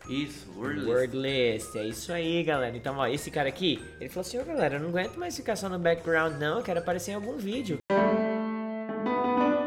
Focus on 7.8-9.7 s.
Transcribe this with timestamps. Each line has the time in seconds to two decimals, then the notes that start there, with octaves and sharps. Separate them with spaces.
7.90 G3
7.97 A3
8.89 A3
9.06 B3
9.24 B3
9.37 B3
9.40 D4